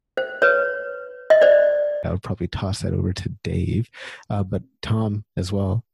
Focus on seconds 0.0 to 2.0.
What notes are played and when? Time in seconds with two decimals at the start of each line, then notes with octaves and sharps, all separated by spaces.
0.17 C5
0.42 B4 C#5
1.30 D#5
1.41 C5 D5